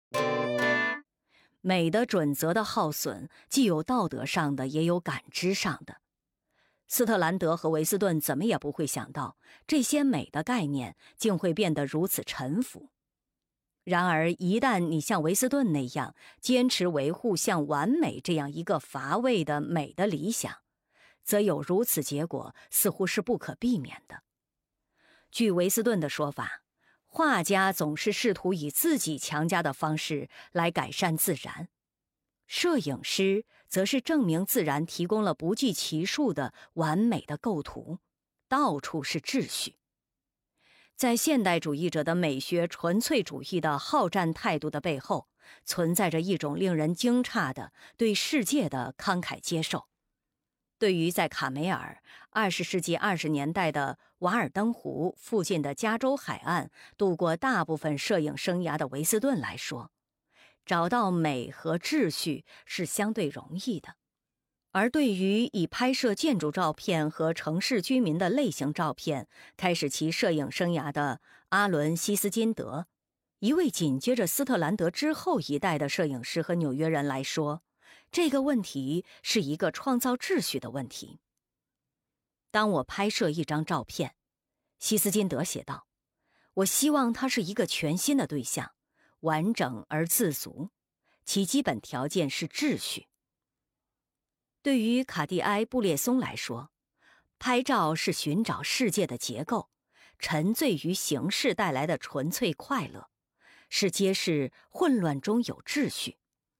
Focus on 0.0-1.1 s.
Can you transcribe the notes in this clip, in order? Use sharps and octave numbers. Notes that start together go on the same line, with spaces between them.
B2 D3 D#3 C4 D5
A3 B3 D4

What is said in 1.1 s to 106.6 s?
美的准则的耗损，既有道德上的，也有感知上的。斯特兰德和维斯顿怎么也不会想到，这些美的概念竟会变得如此沉浮。然而，一旦你像维斯顿那样坚持维护像完美这样一个乏味的美的理想，则有如此结果，似乎是不可避免的。据维斯顿的说法，画家总是试图以自己强加的方式来改善自然，摄影师则是证明自然提供了不计其数的完美的构图，到处是秩序。在现代主义者的美学纯粹主义的好战态度的背后，存在着一种令人惊诧的对世界的慷慨接受。对于在卡梅尔二十世纪二十年代的瓦尔登湖附近的加州海岸度过大部分摄影生涯的维斯顿来说，找到美和秩序是相对容易的；而对于以拍摄建筑照片和城市居民的类型照片开始其摄影生涯的阿伦·西斯金德，一位紧接着斯特兰德之后一代的摄影师和纽约人来说，这个问题是一个创造秩序的问题。当我拍摄一张照片，西斯金德写道：“我希望它是一个全新的对象，完整而自足，其基本条件是秩序。”对于卡蒂埃·布列松来说，拍照是寻找世界的结构，沉醉于形式带来的纯粹快乐，是揭示混乱中有秩序。